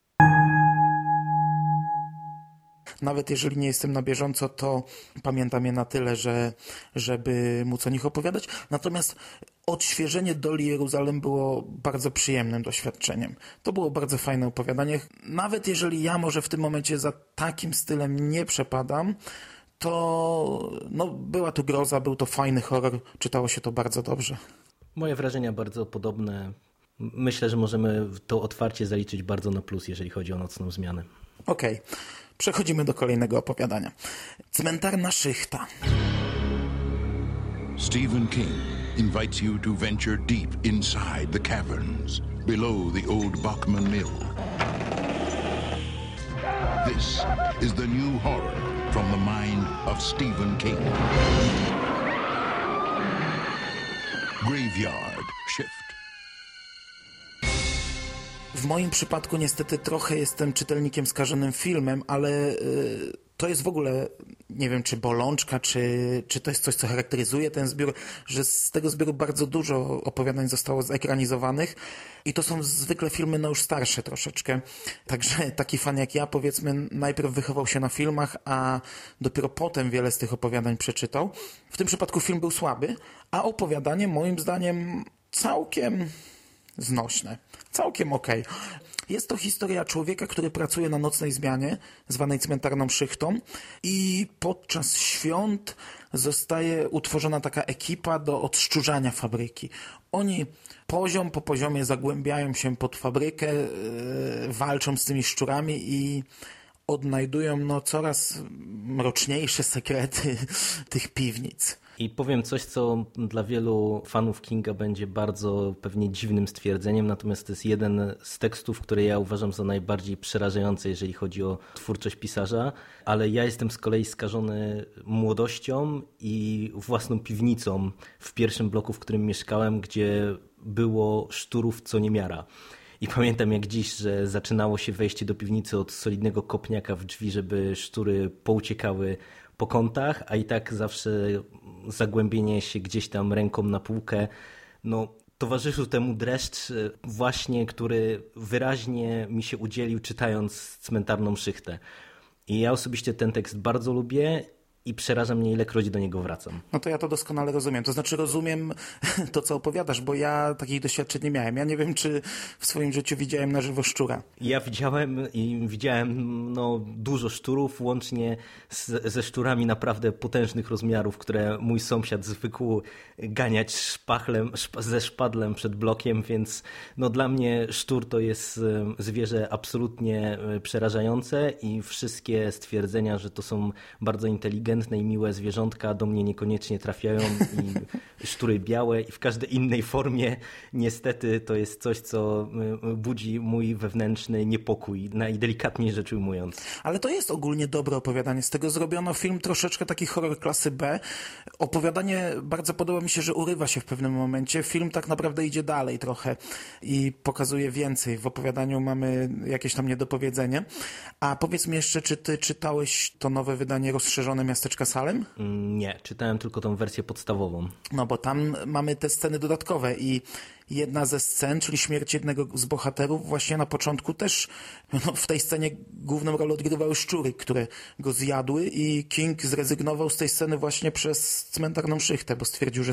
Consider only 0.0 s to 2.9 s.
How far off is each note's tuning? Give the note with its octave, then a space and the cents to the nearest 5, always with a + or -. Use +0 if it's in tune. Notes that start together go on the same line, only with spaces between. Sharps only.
D#3 -20 G#5 +5